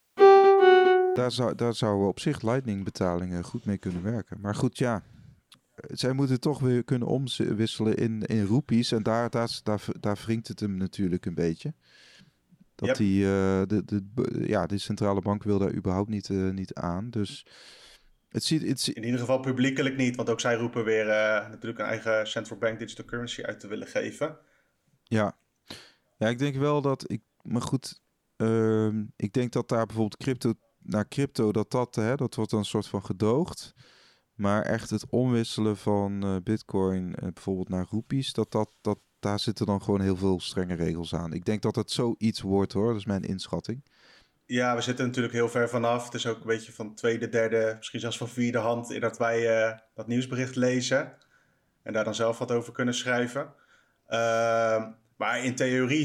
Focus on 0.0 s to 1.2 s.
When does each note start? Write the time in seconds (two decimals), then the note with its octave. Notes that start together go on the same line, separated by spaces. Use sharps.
0.18 G4
0.59 F#4